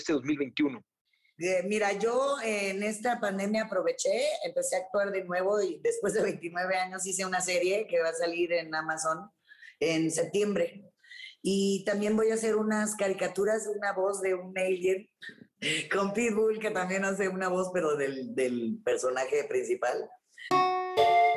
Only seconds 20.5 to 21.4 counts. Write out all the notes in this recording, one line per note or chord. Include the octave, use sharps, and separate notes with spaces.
F#4
A4 D5 F5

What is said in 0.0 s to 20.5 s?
este 2021. Eh, mira, yo en esta pandemia aproveché, empecé a actuar de nuevo y después de 29 años hice una serie que va a salir en Amazon en septiembre. Y también voy a hacer unas caricaturas, una voz de un alien con Pitbull, que también hace una voz, pero del, del personaje principal.